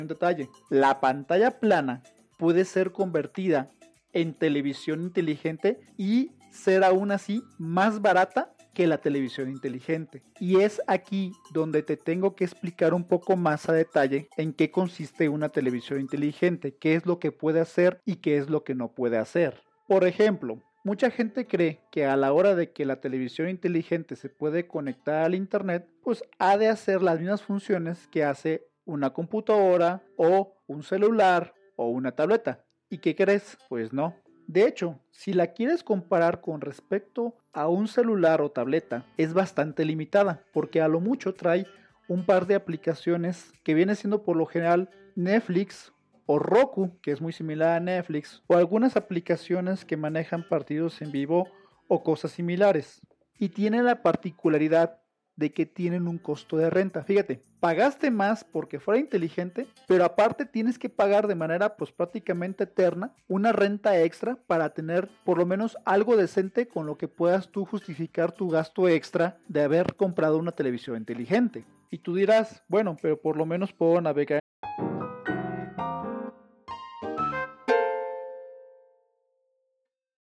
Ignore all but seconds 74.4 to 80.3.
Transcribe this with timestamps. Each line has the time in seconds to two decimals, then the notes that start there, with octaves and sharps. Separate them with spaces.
74.63 G#5
74.78 A2 C3 D#3 F#3 G3 A#3
75.01 B4 D#6
75.26 C2 F3 E4 F#4 F#6 A#6
75.77 E2 C4 F5 A#5 D6
76.02 G#3 A#3 C4
76.68 A#5 C6
77.02 A#3 D#4 G4
77.18 D2 E6
77.32 C5
77.68 A4 A#4 C5 F5